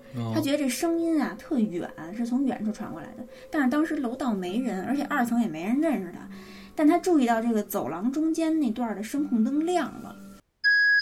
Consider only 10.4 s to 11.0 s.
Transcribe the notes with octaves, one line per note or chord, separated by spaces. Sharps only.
G#6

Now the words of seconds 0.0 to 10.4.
哦他觉得这声音啊特远，是从远处传过来的。但是当时楼道没人，而且二层也没人认识他。但他注意到这个走廊中间那段的声控灯亮了，